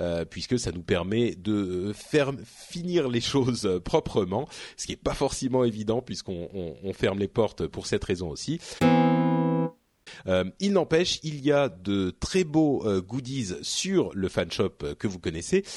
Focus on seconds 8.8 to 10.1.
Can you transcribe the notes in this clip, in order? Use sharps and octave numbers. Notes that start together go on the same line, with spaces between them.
E3 B3 C4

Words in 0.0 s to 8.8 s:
puisque ça nous permet de finir les choses proprement, ce qui n'est pas forcément évident puisqu'on on ferme les portes pour cette raison aussi.